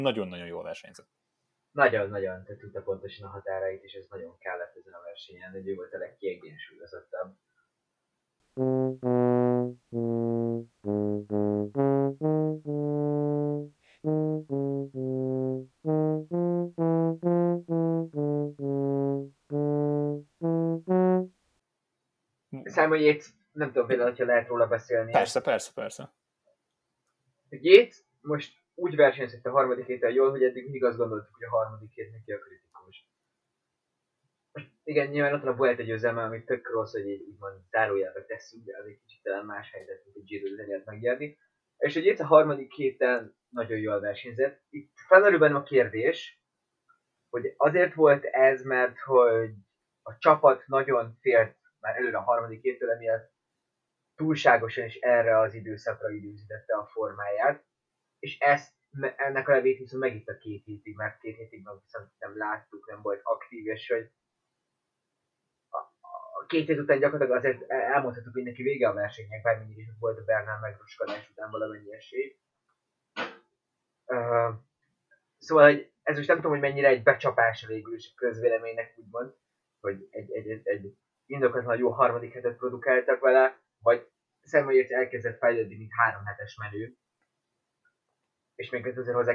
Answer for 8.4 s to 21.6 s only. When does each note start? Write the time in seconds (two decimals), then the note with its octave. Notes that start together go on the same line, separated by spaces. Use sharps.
8.58 C3
9.04 B2
9.94 A#2
10.86 G#2
11.31 G#2
11.76 C#3
12.22 D#3
12.67 D3
14.05 D#3
14.50 C#3
14.95 C3
15.86 D#3
16.32 F3
16.79 E3
17.23 F3
17.70 E3
18.15 D3
18.60 C#3
19.52 D3
20.43 E3
20.89 F#3